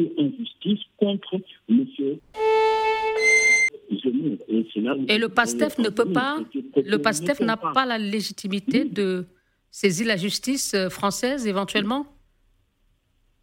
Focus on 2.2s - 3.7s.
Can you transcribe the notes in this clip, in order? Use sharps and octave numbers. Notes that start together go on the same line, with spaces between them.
A4
C7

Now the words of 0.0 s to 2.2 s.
en justice contre M.